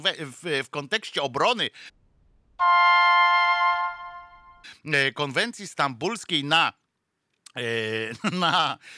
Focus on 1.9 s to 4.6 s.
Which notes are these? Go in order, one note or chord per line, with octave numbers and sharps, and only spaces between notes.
F5 A5 C6